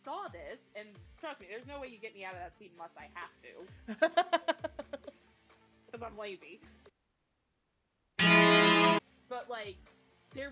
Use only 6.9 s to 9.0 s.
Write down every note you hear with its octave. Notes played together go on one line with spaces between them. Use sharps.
F3 G#3 E4